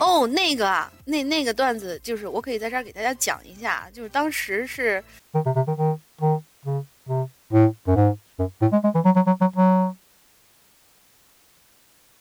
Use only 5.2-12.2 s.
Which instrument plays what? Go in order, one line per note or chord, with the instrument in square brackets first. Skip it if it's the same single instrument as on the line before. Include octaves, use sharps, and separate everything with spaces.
[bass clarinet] D#3
C3
C3
D#3
D#3
D#3
C#3
C3
A2
F#2
G#2
F#2
A2
G#3
G#3
E3
F#3
F#3
F#3
F#3
F#3